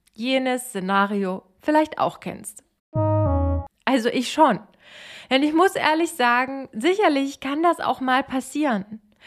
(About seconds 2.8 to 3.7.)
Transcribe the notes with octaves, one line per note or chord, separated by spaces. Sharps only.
G#2 D#4
E2 C#4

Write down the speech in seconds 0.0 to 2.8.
jenes Szenario vielleicht auch kennst.